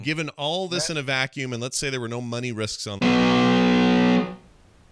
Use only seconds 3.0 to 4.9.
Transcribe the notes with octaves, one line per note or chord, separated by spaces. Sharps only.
F#3 B3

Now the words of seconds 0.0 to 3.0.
given all this in a vacuum, and let's say there were no money risks on